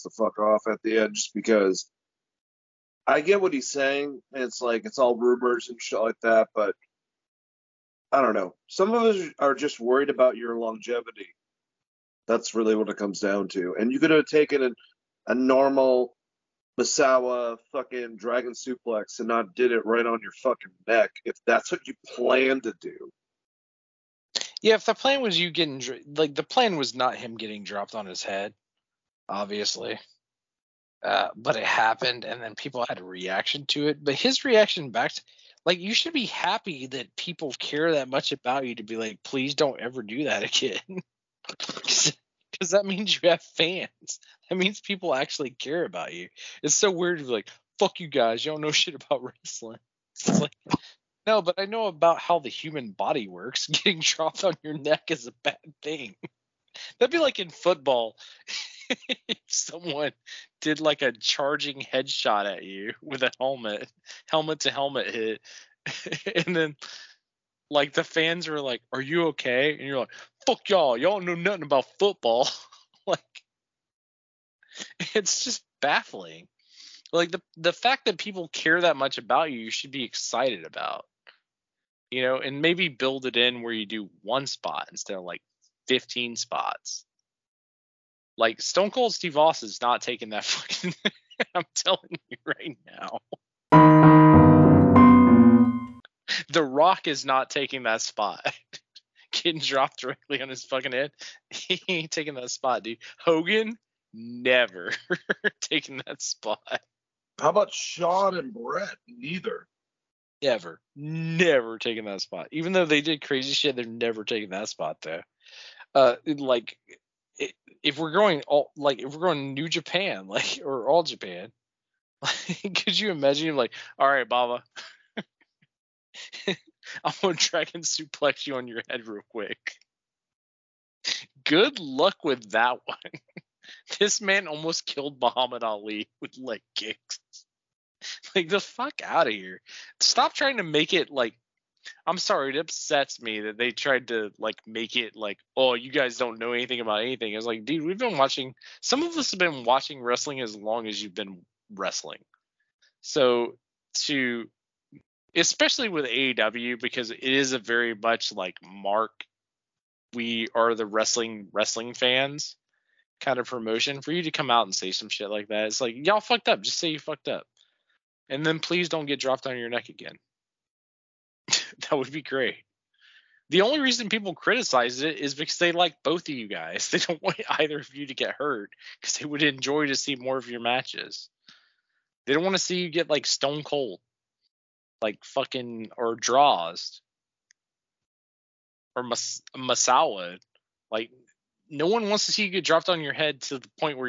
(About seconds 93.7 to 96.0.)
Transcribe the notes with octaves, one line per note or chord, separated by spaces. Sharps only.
D#3 B5
D#3
G1
F#2
B3 C6
A#2